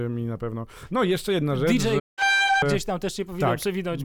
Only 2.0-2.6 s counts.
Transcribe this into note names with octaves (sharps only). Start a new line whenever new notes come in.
G5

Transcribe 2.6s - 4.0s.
gdzieś tam też się powinien Tak, przewinąć.